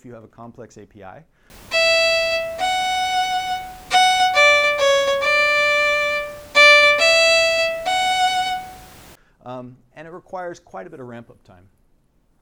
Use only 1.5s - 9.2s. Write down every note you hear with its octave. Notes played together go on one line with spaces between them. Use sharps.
E5
F#5
F#5
D5
C#5
D5
D5
E5
F#5